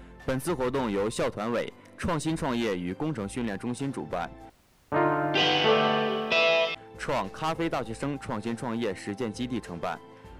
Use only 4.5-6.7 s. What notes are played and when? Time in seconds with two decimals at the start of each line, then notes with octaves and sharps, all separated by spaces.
4.92 D3 D#4 F4
5.35 G4 B4 F#5
5.64 A3 A4 D5
6.32 B4 E5